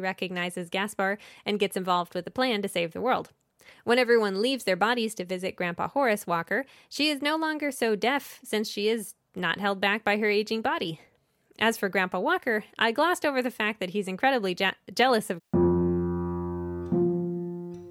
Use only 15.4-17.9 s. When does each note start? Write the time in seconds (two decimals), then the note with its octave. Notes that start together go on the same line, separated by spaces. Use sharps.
15.54 F2
16.92 F3